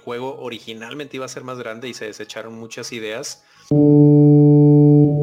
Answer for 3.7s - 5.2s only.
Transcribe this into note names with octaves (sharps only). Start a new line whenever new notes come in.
D3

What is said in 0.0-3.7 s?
juego originalmente iba a ser más grande y se desecharon muchas ideas,